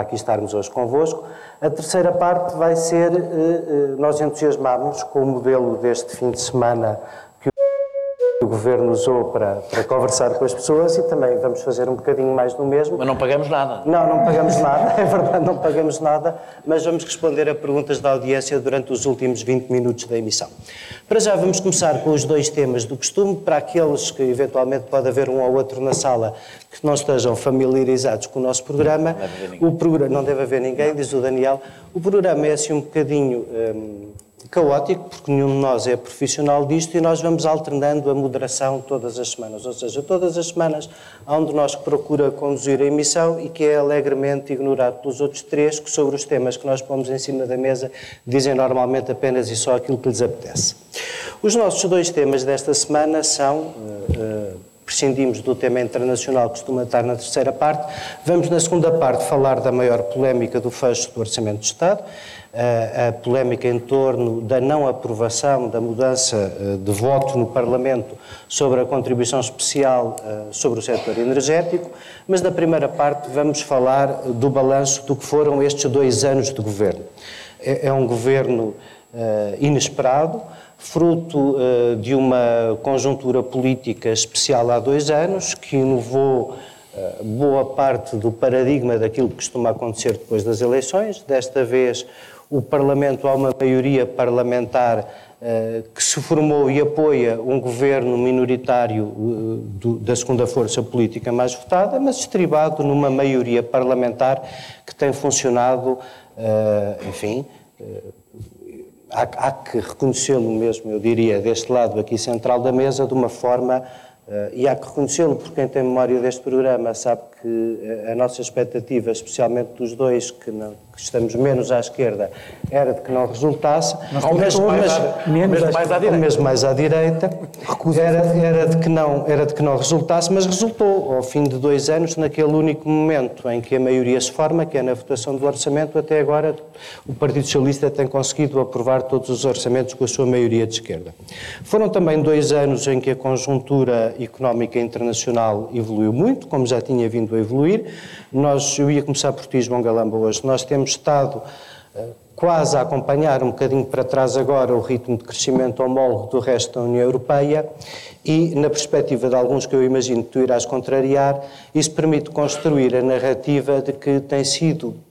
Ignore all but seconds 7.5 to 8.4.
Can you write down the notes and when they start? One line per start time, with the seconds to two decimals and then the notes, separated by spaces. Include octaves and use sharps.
7.58 C#5
8.20 B4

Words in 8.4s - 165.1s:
o Governo usou para, para conversar com as pessoas e também vamos fazer um bocadinho mais do mesmo. Mas não pagamos nada. Não, não pagamos nada, é verdade, não pagamos nada, mas vamos responder a perguntas da audiência durante os últimos 20 minutos da emissão. Para já vamos começar com os dois temas do costume, para aqueles que eventualmente pode haver um ou outro na sala que não estejam familiarizados com o nosso programa. Não deve haver ninguém. O programa, não deve haver ninguém, diz o Daniel. O programa é assim um bocadinho... Hum, caótico, porque nenhum de nós é profissional disto e nós vamos alternando a moderação todas as semanas. Ou seja, todas as semanas há um de nós que procura conduzir a emissão e que é alegremente ignorado pelos outros três que, sobre os temas que nós pomos em cima da mesa, dizem normalmente apenas e só aquilo que lhes apetece. Os nossos dois temas desta semana são. Uh, uh, prescindimos do tema internacional que costuma estar na terceira parte. Vamos, na segunda parte, falar da maior polémica do fecho do Orçamento de Estado, a, a polémica em torno da não aprovação da mudança eh, de voto no Parlamento sobre a contribuição especial eh, sobre o setor energético, mas na primeira parte vamos falar do balanço do que foram estes dois anos de governo. É, é um governo inesperado, fruto uh, de uma conjuntura política especial há dois anos, que inovou uh, boa parte do paradigma daquilo que costuma acontecer depois das eleições. Desta vez, o Parlamento, há uma maioria parlamentar uh, que se formou e apoia um governo minoritário do, da segunda força política mais votada, mas estribado numa maioria parlamentar que tem funcionado, enfim há, há que reconhecê-lo mesmo, eu diria, deste lado aqui central da mesa, de uma forma Uh, e há que reconhecê-lo, porque quem tem memória deste programa sabe que a nossa expectativa, especialmente dos dois que, não, que estamos menos à esquerda, era de que não resultasse, mas, mas, mais, menos mesmo mais à direita, mesmo mais à direita era, era, de que não, era de que não resultasse, mas resultou, ao fim de dois anos, naquele único momento em que a maioria se forma, que é na votação do orçamento, até agora o Partido Socialista tem conseguido aprovar todos os orçamentos com a sua maioria de esquerda. Foram também dois anos em que a conjuntura económica internacional evoluiu muito, como já tinha vindo a evoluir. Nós, eu ia começar por ti, João Galamba, hoje. Nós temos estado uh, quase a acompanhar um bocadinho para trás agora o ritmo de crescimento homólogo do resto da União Europeia e, na perspectiva de alguns que eu imagino que tu irás contrariar, isso permite construir a narrativa de que tem sido